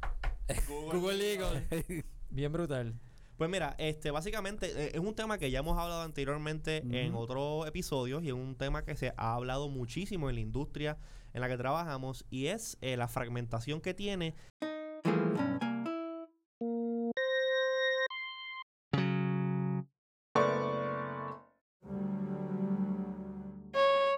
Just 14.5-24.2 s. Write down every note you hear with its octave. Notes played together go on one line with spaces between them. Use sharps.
D#4
E3 F3 G3 A3 A#3 G#4
B1 G2 C#4
C2 A#3 G#5
E4
A#3
C5 A#6
C6
C#3 F#3
F#1 A3 B3 D5 C#6
D2 F#3 G3
C#5